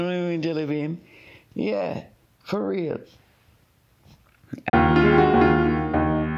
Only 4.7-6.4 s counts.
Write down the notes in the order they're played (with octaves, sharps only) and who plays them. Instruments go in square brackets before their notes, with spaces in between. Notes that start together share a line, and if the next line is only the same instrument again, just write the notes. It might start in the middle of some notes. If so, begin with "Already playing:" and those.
[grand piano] D#2 F4
F4
G#3
G4
F#4
D#2
F4
D#3
D#2 D#4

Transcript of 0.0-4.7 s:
know what I mean, Jelly Bean? Yeah, for real. I